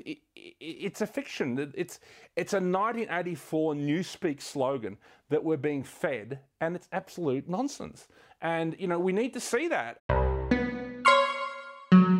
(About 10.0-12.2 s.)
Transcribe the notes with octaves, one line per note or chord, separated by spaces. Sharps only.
C2
B3
C#5 C6 C#6 F6
F#3